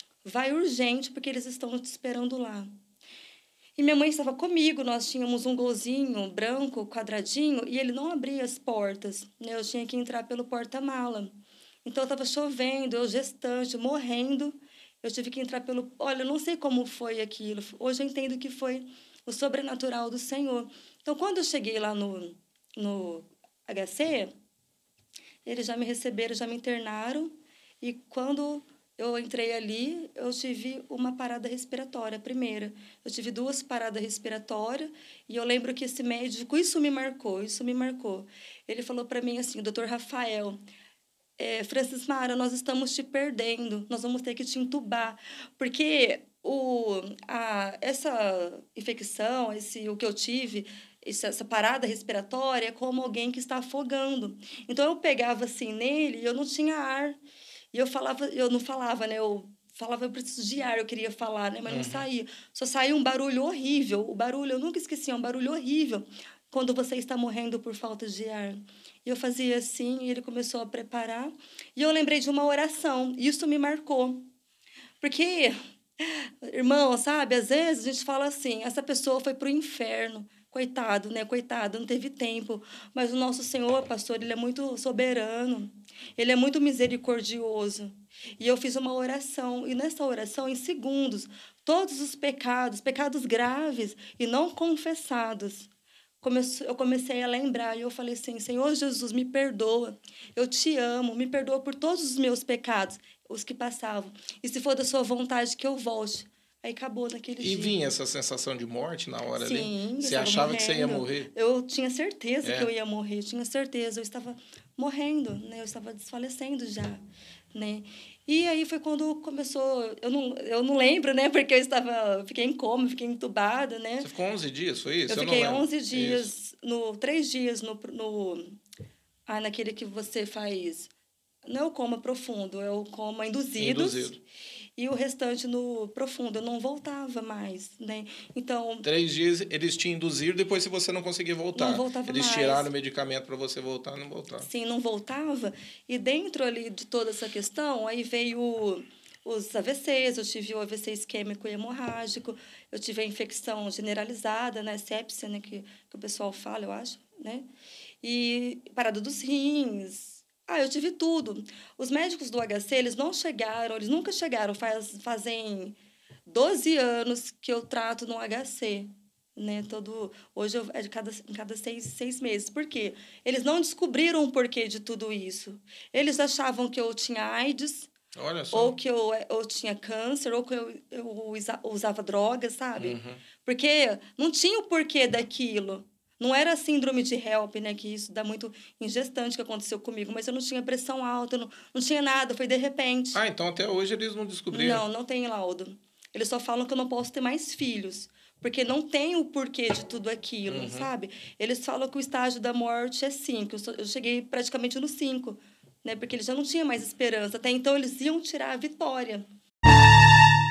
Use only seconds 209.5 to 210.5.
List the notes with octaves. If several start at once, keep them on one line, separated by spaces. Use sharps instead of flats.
D2 A2 D3 A5 A#5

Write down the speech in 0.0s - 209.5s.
Vai urgente porque eles estão te esperando lá. E minha mãe estava comigo, nós tínhamos um golzinho branco, quadradinho, e ele não abria as portas. Né? Eu tinha que entrar pelo porta-mala. Então estava chovendo, eu gestante, morrendo. Eu tive que entrar pelo. Olha, eu não sei como foi aquilo. Hoje eu entendo que foi o sobrenatural do Senhor. Então, quando eu cheguei lá no, no HC, eles já me receberam, já me internaram. E quando eu entrei ali, eu tive uma parada respiratória, a primeira. Eu tive duas paradas respiratórias e eu lembro que esse médico, isso me marcou, isso me marcou. Ele falou para mim assim, doutor Rafael, é, Francis Mara, nós estamos te perdendo, nós vamos ter que te entubar, porque o, a, essa infecção, esse, o que eu tive, essa parada respiratória é como alguém que está afogando. Então eu pegava assim nele e eu não tinha ar. E eu falava, eu não falava, né? Eu falava, eu preciso de ar, eu queria falar, né? Mas uhum. não saía. Só saía um barulho horrível. O barulho, eu nunca esqueci, é um barulho horrível. quando você está morrendo por falta de ar. E eu fazia assim, e ele começou a preparar. E eu lembrei de uma oração, e isso me marcou. Porque, irmão, sabe, às vezes a gente fala assim: essa pessoa foi para o inferno. Coitado, né? Coitado, não teve tempo. Mas o nosso Senhor, pastor, ele é muito soberano. Ele é muito misericordioso. E eu fiz uma oração. E nessa oração, em segundos, todos os pecados, pecados graves e não confessados, eu comecei a lembrar e eu falei assim: Senhor Jesus, me perdoa. Eu te amo, me perdoa por todos os meus pecados, os que passavam. E se for da sua vontade que eu volte. Aí acabou naquele e dia. E vinha essa sensação de morte na hora Sim, ali? Você achava morrendo. que você ia morrer? Eu tinha certeza é. que eu ia morrer, eu tinha certeza. Eu estava morrendo, né? Eu estava desfalecendo já, né? E aí foi quando começou, eu não, eu não lembro, né? Porque eu estava, fiquei em coma, fiquei entubada, né? Você ficou 11 dias, foi isso? Eu, eu fiquei 11 dias, isso. no três dias no, no ah, naquele que você faz não é o coma profundo, é o coma induzido. Induzido e o restante no profundo. Eu não voltava mais, né? Então... Três dias eles te induziram, depois se você não conseguia voltar. Não voltava eles mais. tiraram o medicamento para você voltar, não voltava. Sim, não voltava. E dentro ali de toda essa questão, aí veio os AVCs, eu tive o AVC isquêmico e hemorrágico, eu tive a infecção generalizada, né, sepsia, né, que, que o pessoal fala, eu acho, né? E parada dos rins, ah, eu tive tudo. Os médicos do HC, eles não chegaram, eles nunca chegaram, faz, fazem 12 anos que eu trato no HC. Né, todo, hoje eu, é de cada, em cada seis, seis meses. Por quê? Eles não descobriram o porquê de tudo isso. Eles achavam que eu tinha AIDS, ou que eu, eu tinha câncer, ou que eu, eu usava drogas, sabe? Uhum. Porque não tinha o porquê daquilo. Não era síndrome de HELP, né? Que isso dá muito em gestante que aconteceu comigo. Mas eu não tinha pressão alta, não, não tinha nada, foi de repente. Ah, então até hoje eles não descobriram? Não, não tem laudo. Eles só falam que eu não posso ter mais filhos. Porque não tem o porquê de tudo aquilo, uhum. sabe? Eles falam que o estágio da morte é 5. Eu cheguei praticamente no 5, né? Porque eles já não tinham mais esperança. Até então eles iam tirar a vitória,